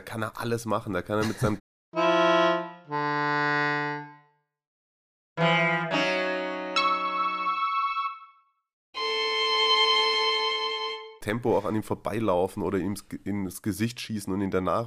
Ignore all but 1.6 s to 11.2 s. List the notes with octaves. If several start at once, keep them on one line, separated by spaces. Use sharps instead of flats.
F3 E4
D3
E3 F3
F#3 C#4 D#4
C#6 E6
A4 C6